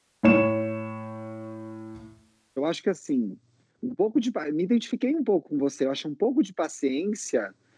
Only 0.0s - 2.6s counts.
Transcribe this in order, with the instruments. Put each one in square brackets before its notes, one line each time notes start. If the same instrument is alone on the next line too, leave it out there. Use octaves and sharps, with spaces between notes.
[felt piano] A2 C#5 E7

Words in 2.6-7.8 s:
Eu acho que assim, um pouco de. Me identifiquei um pouco com você. Eu acho um pouco de paciência